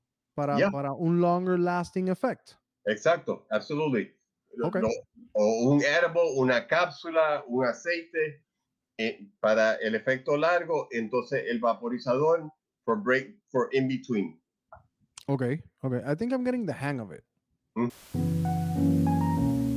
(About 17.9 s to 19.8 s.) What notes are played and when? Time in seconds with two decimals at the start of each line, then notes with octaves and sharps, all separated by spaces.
18.14 F#2 C#3 E3 B3
18.45 F#5
18.76 F#2 E3 A#3 C#4
19.07 G#5
19.21 A#5
19.37 C#2 B2 A#3 C#4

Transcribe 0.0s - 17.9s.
para, para un longer lasting effect? Exacto, absolutely. O un edible, una cápsula, un aceite eh, para el efecto largo, entonces el vaporizador for break for in between. Ok, ok. I think I'm getting the hang of it.